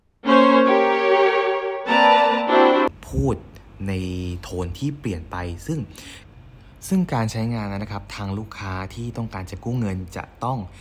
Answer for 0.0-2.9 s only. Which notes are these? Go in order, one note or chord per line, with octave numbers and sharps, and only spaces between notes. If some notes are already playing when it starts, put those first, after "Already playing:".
A#3 C#4 C5 C#5
G4 A#4 C#5
A#3 C4 B4 D5 A5 A#5
C4 D4 E4 F#4 G4 C5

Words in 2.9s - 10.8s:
พูดในโทนที่เปลี่ยนไปซึ่งซึ่งการใช้งานนะครับทางลูกค้าที่ต้องการจะกู้เงินจะต้อง